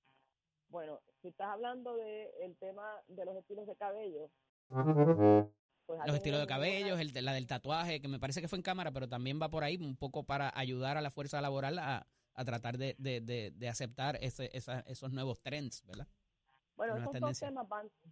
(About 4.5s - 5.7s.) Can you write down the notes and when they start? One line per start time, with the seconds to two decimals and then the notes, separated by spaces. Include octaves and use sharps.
4.73 C3
4.83 D#3
4.94 D3
5.04 E3
5.14 G#2